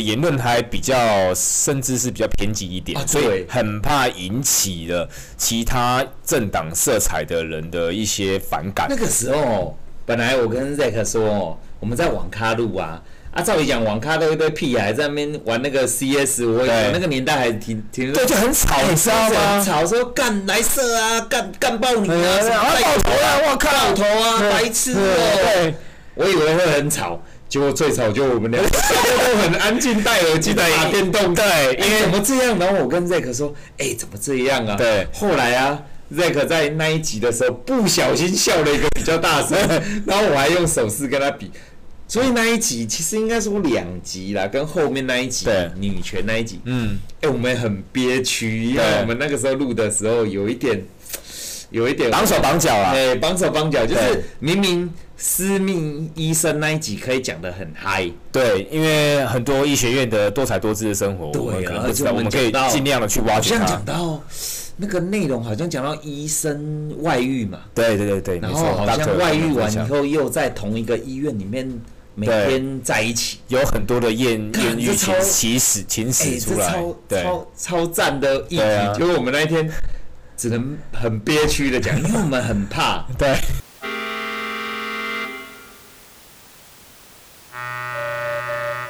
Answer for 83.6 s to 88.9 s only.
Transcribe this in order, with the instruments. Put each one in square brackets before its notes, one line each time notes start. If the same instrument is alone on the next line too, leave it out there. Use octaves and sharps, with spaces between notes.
[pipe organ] A3 C4 G4 G#4 A#4
B2
[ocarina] D5
D5